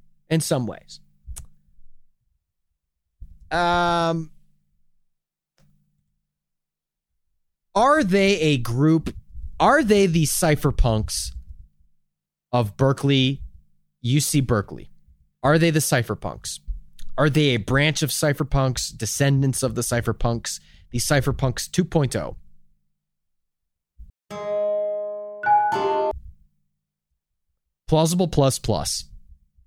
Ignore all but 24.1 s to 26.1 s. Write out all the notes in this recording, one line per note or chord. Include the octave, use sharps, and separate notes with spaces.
G#3
G#5 F#6
G#3 D4 F4 G4 A5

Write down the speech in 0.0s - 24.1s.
in some ways. Um, are they a group? Are they the cypherpunks of Berkeley, UC Berkeley? Are they the cypherpunks? Are they a branch of cypherpunks, descendants of the cypherpunks, the cypherpunks 2.0?